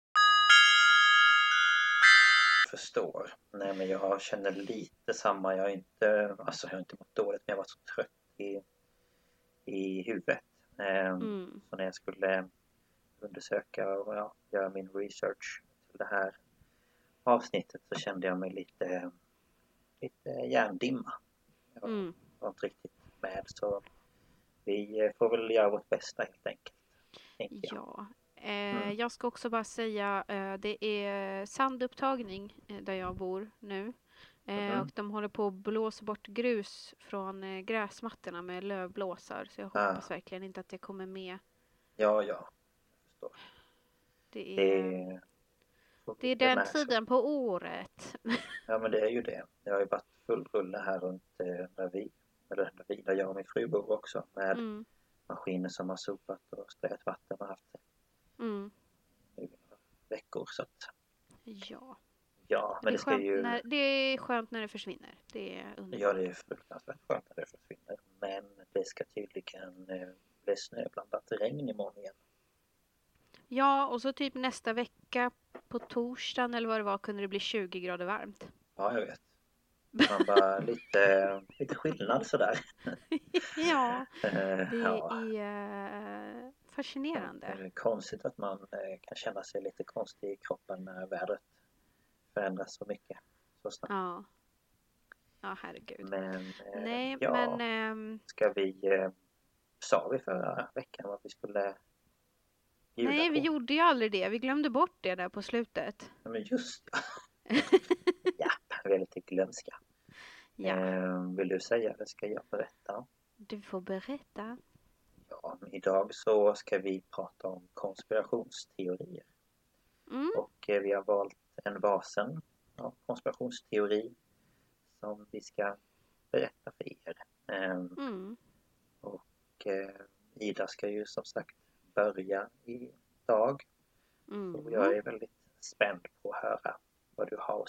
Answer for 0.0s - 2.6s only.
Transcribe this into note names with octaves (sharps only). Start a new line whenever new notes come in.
D#6 G#6
F6 G#6 C7 C#7 F7 G7
F#6
E6 G6 A6 B6 C7